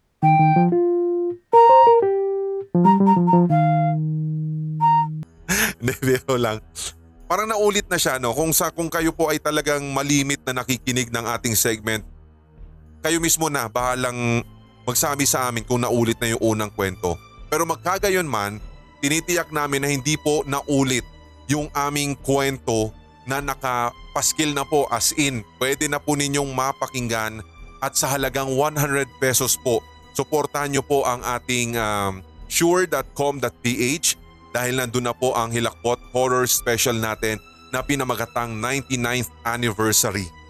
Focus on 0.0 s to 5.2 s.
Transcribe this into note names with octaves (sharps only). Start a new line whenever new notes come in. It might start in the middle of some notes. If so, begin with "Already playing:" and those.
D#3 G5
D#3
F3
F4
A#4 A#5
C5
A#4
G4
F3
G3 A#5
G3
A#5
F3
A#5
F3
D#3 F5
A#5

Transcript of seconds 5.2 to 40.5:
Hindi, biro lang. Parang naulit na siya no. Kung sa kung kayo po ay talagang malimit na nakikinig ng ating segment, kayo mismo na bahalang magsabi sa amin kung naulit na yung unang kwento. Pero magkagayon man, tinitiyak namin na hindi po naulit yung aming kwento na nakapaskil na po as in pwede na po ninyong mapakinggan at sa halagang 100 pesos po suportahan nyo po ang ating um, sure.com.ph dahil nandun na po ang Hilakbot Horror Special natin na pinamagatang 99th anniversary.